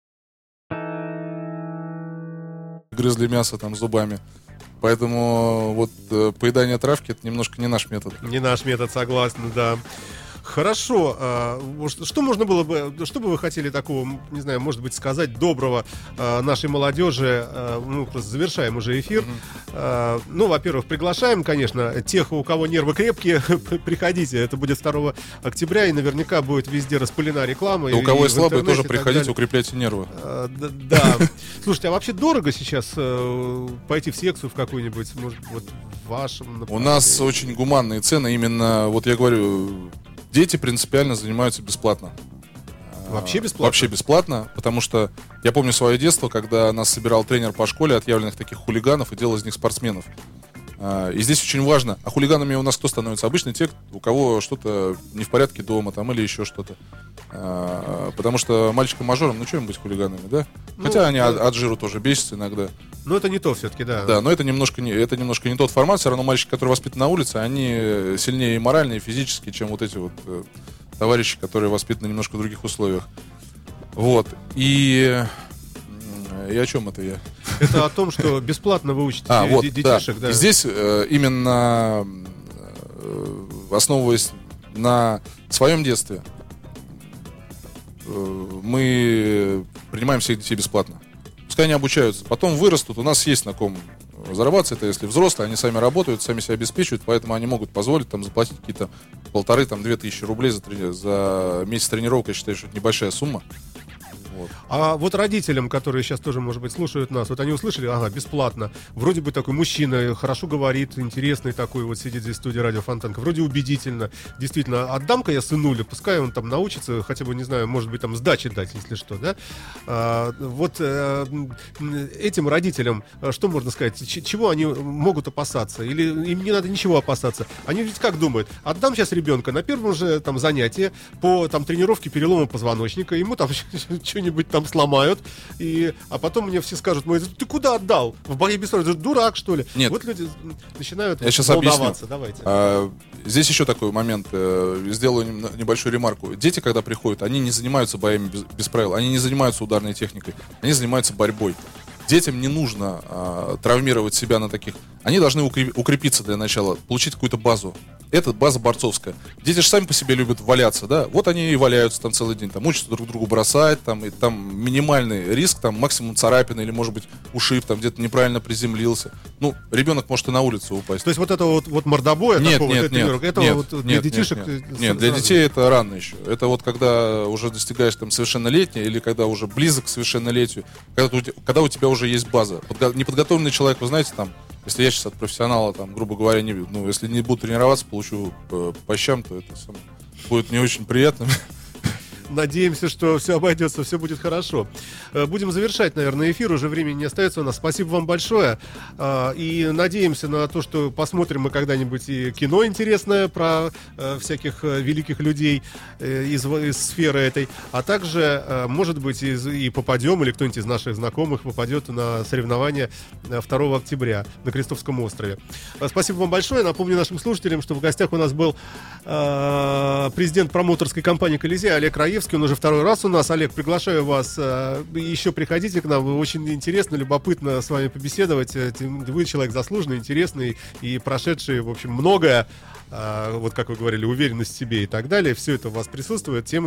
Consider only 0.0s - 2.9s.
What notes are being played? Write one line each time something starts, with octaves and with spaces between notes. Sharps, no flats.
E3 D#4 A4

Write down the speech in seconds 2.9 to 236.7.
грызли мясо там зубами. Поэтому вот э, поедание травки это немножко не наш метод. Не наш метод, согласен, да. Хорошо. а, Что можно было бы, что бы вы хотели такого, не знаю, может быть, сказать доброго а, нашей молодежи? А, Ну, просто завершаем уже эфир. А, Ну, во-первых, приглашаем, конечно, тех, у кого нервы крепкие, приходите. Это будет 2 октября, и наверняка будет везде распылена реклама. Да у и- кого и слабые, тоже и приходите, укрепляйте нервы. Да. Слушайте, а вообще дорого сейчас э, пойти в секцию в какую-нибудь, может, вот вашем У нас очень гуманные цены, именно, вот я говорю, дети принципиально занимаются бесплатно. Вообще бесплатно? Вообще бесплатно, потому что я помню свое детство, когда нас собирал тренер по школе отъявленных таких хулиганов и делал из них спортсменов. А, И здесь очень важно, а хулиганами у нас кто становится? Обычно те, у кого что-то не в порядке дома там или еще что-то. А, Потому что мальчикам-мажорам, ну что им быть хулиганами, да? Ну, Хотя они да. от, жиру тоже бесятся иногда. Но это не то все-таки, да. Да, но это немножко не, это немножко не тот формат. Все равно мальчики, которые воспитаны на улице, они сильнее и морально, и физически, чем вот эти вот э, товарищи, которые воспитаны немножко в других условиях. Вот. И... И о чем это я? Это о том, что бесплатно вы учите А, вот, де- да. детишек, да. И здесь э, именно э, основываясь на своем детстве, э, мы принимаем всех детей бесплатно. Пускай они обучаются. Потом вырастут, у нас есть на ком зарабатывать. Это если взрослые, они сами работают, сами себя обеспечивают, поэтому они могут позволить там заплатить какие-то полторы, там, две тысячи рублей за, трени- за месяц тренировок. Я считаю, что это небольшая сумма. А вот родителям, которые сейчас тоже, может быть, слушают нас, вот они услышали, ага, бесплатно. Вроде бы такой мужчина, хорошо говорит, интересный такой, вот сидит здесь в студии радио Фонтанка. Вроде убедительно. Действительно, отдам-ка я сынулю, пускай он там научится, хотя бы, не знаю, может быть, там сдачи дать, если что, да? А, вот э, этим родителям, э, что можно сказать, чего они могут опасаться? Или им не надо ничего опасаться? Они ведь как думают? Отдам сейчас ребенка на первом же там занятии по там тренировке перелома позвоночника, ему там что-нибудь там сломают, и, а потом мне все скажут, мой, ты куда отдал? В бои без Ты дурак, что ли? Нет. Вот люди начинают Я сейчас волноваться. объясню. Давайте. А, здесь еще такой момент. э, Сделаю небольшую ремарку. Дети, когда приходят, они не занимаются боями без, без правил, они не занимаются ударной техникой, они занимаются борьбой. Детям не нужно а, травмировать себя на таких. Они должны укреп- укрепиться для начала, получить какую-то базу. Это база борцовская. Дети же сами по себе любят валяться, да? Вот они и валяются там целый день, там учатся друг другу бросать, там, и там минимальный риск, там максимум царапины или, может быть, ушиб, там где-то неправильно приземлился. Ну, ребенок может и на улице упасть. То есть вот это вот, вот мордобоя Нет, такого, нет, вот, нет, тренировок, это нет, вот для нет, детишек... Нет, э, нет. Нет, для детей это рано еще. Это вот когда уже достигаешь там совершеннолетия или когда уже близок к совершеннолетию, когда, когда у тебя уже есть база. Подго- неподготовленный человек, вы знаете, там, если я сейчас от профессионала, там, грубо говоря, не, ну, если не буду тренироваться, получу э, по щам, то это само- будет не очень приятно. Надеемся, что все обойдется, все будет хорошо. Э, Будем завершать, наверное, эфир. Уже времени не остается у нас. Спасибо вам большое. А, И надеемся на то, что посмотрим мы когда-нибудь и кино интересное про э, всяких э, великих людей э, из, из сферы этой. А также, э, может быть, из- и попадем, или кто-нибудь из наших знакомых попадет на соревнования э, 2 октября на Крестовском острове. Э, Спасибо вам большое. Напомню нашим слушателям, что в гостях у нас был э, президент промоутерской компании «Колизей» Олег Раевский. Он уже второй раз у нас. Олег, приглашаю вас. э, еще приходите к нам. Вы Очень интересно, любопытно с вами побеседовать. Э, Вы человек заслуженный, интересный и прошедший, в общем, многое. э, Вот как вы говорили, уверенность в себе и так далее. Все это у вас присутствует. Тем